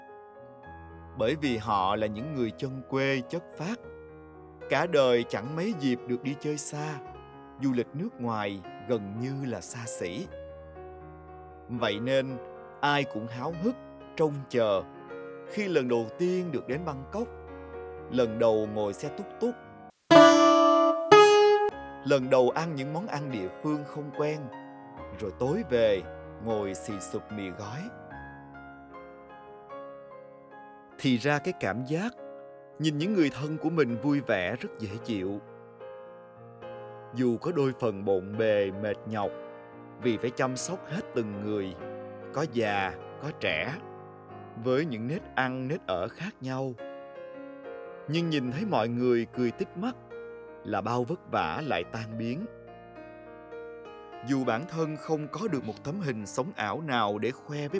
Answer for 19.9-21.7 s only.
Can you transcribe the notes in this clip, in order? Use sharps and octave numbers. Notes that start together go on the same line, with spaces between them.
D4 E4
G#4